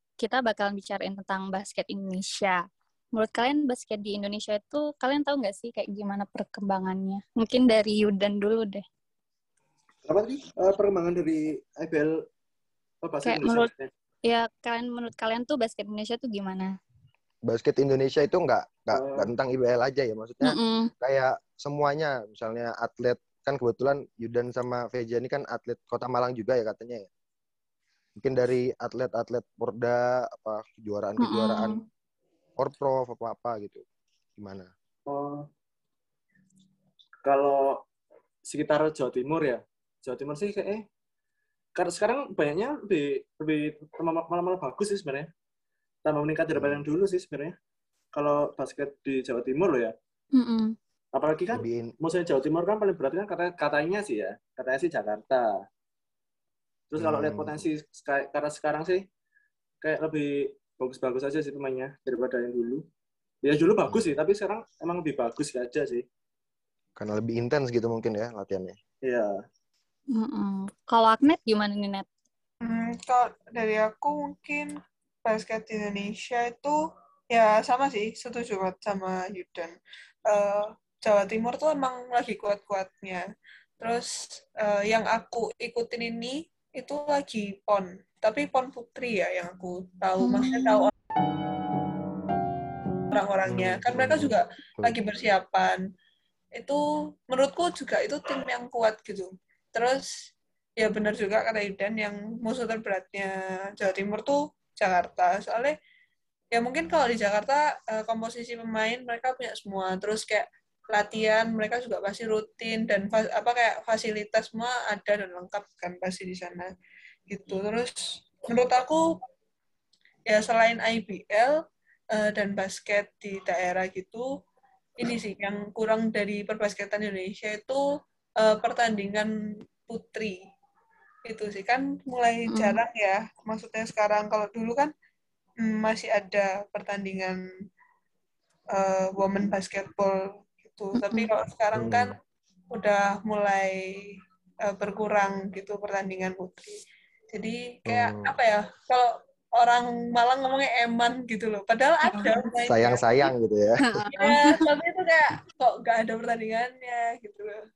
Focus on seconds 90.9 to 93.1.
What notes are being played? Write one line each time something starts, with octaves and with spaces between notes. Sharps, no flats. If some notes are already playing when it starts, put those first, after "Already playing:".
A5
G1 F#2 D#3 F#5 G#5
G1 F#2 D#3
F#1 E2 B2 F#3 F5 G5
F#1 E2 B2 F#3